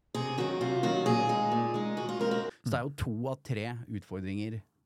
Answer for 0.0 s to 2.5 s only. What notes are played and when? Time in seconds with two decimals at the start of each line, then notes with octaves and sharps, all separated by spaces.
0.14 C3 G#4
0.38 D#3 F#3 F#4
0.61 C3 F4
0.83 D#3 F#3 F#4
1.06 A#2 G#4
1.29 G#3 D#4
1.52 A#2
1.74 G#3 D#4
1.97 D#3 F#4
2.09 F4
2.19 G#3 C4 A#4
2.31 F#4